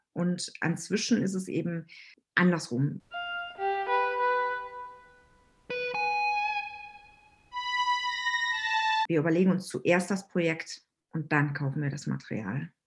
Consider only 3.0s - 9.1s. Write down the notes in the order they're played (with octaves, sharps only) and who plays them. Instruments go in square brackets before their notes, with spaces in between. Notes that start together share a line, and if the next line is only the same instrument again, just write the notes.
[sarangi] F5
G4
B4
B4
[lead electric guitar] B4
G#5
[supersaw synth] B5
A#6
A5